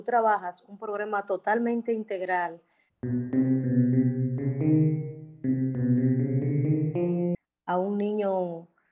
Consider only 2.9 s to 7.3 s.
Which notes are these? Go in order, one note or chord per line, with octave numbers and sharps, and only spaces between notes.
B2
C3
B2
C3
C#3
D#3
C3
B2
C3
C#3
D3
D#3
F3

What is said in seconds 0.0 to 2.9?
trabajas un programa totalmente integral